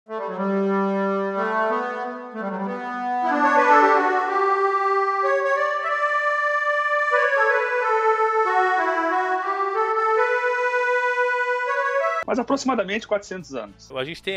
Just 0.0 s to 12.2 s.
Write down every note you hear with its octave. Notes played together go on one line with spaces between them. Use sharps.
A3
G3
F#3
G3
A3
B3
A3
G3
F#3
G3
B3
E4
D4
C#5
B4
A4
G4
F#4
G4
C#5
C#5
D5
E5
D5
B4
C#5
A4
B4
A4
F#4
E4
F#4
G4
A4
A4
B4
C#5
B4
C#5
E5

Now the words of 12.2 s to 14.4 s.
mas aproximadamente 400 anos. A gente tem